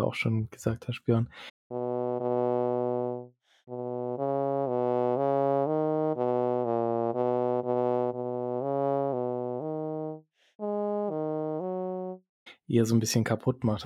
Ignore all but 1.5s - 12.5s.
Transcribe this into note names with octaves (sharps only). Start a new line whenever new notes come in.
B2
B2
B2
C#3
B2
C#3
D#3
B2
A#2
B2
B2
B2
C#3
B2
D#3
G#3
D#3
F#3